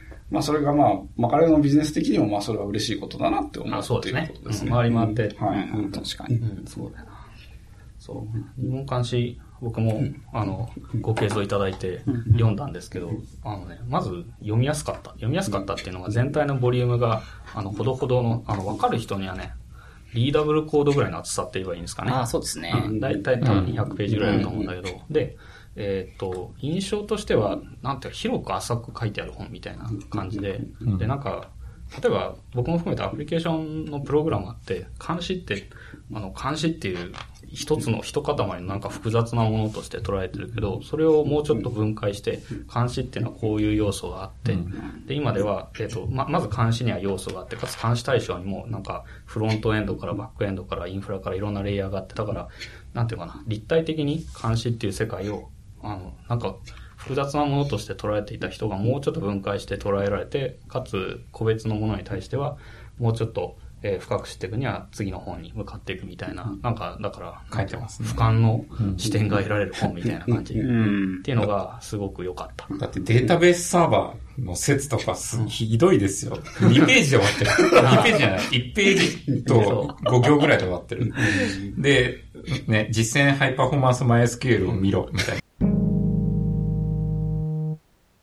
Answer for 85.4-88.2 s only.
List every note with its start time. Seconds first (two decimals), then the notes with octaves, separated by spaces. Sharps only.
85.61 A1 D#3 F#3 G#3